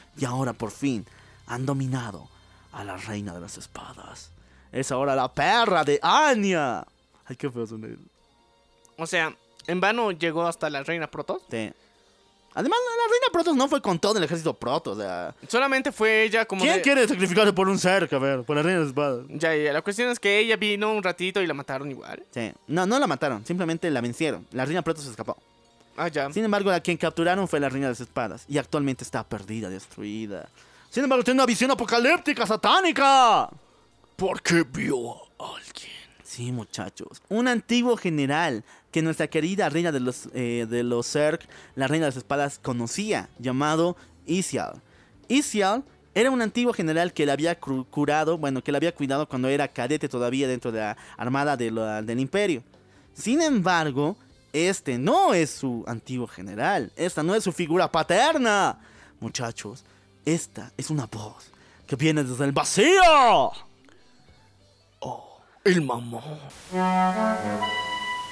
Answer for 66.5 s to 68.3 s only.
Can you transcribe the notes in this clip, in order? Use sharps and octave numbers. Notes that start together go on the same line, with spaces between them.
F#3
A3
G#2
B5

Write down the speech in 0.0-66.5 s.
Y ahora por fin han dominado a la reina de las espadas. Es ahora la perra de Anya. Ay, qué feo son ellos. O sea, en vano llegó hasta la reina Protoss. Sí. Además, la reina Protoss no fue con todo el ejército Protoss. O sea, Solamente fue ella como ¿Quién de- quiere sacrificarse por un cerca? A ver, por la reina de espadas. Ya, ya, la cuestión es que ella vino un ratito y la mataron igual. Sí. No, no la mataron, simplemente la vencieron. La reina Protoss se escapó. Ah, ya. Sin embargo, a quien capturaron fue la reina de las espadas. Y actualmente está perdida, destruida. Sin embargo, tiene una visión apocalíptica, satánica. Porque vio a alguien. Sí, muchachos. Un antiguo general que nuestra querida reina de los, eh, de los Zerg, la reina de las espadas, conocía, llamado Isial. Isial era un antiguo general que le había curado, bueno, que le había cuidado cuando era cadete todavía dentro de la armada del imperio. Sin embargo, este no es su antiguo general. Esta no es su figura paterna. Muchachos, esta es una voz que viene desde el vacío. El mamón.